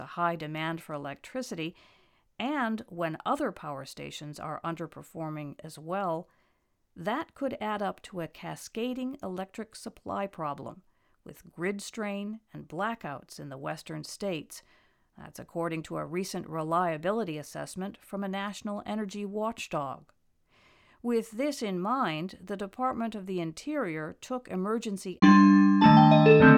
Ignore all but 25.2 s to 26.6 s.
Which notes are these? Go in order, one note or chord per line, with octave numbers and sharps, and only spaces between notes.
G3 D4 C6
D#3 A3 D4 A5
G5
D#5
A4
D3 A3 C4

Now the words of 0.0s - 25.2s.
a high demand for electricity, and when other power stations are underperforming as well, that could add up to a cascading electric supply problem with grid strain and blackouts in the western states. That's according to a recent reliability assessment from a national energy watchdog. With this in mind, the Department of the Interior took emergency